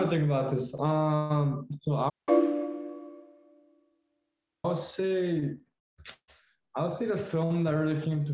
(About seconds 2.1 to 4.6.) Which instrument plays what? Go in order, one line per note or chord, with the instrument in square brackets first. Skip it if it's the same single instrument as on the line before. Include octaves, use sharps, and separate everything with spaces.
[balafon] D4 E4 F4 B4 D5 F5